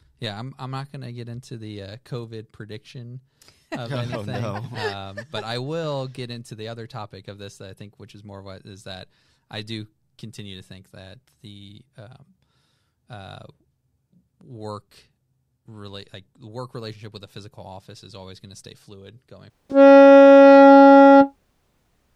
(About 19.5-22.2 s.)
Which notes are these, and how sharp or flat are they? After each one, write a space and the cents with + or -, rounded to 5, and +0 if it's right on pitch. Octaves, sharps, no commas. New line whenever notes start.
C#4 -5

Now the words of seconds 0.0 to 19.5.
Yeah, I'm I'm not going to get into the uh, COVID prediction of Oh, anything, no. um, but I will get into the other topic of this that I think, which is more what is that I do continue to think that the um, uh, work relate like work relationship with a physical office is always going to stay fluid going